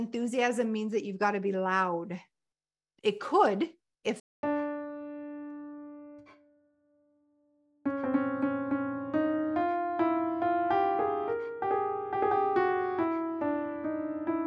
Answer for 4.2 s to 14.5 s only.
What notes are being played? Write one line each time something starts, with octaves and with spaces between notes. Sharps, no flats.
D4
C#4
C4
C#4
C#4
C#4
D#4
F4
E4
F4
G4
G#4
A#4
G4
G#4
G4
G#4
G4
F#4
E4
D4
D#4
E4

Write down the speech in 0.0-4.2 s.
enthusiasm means that you've got to be loud. It could, if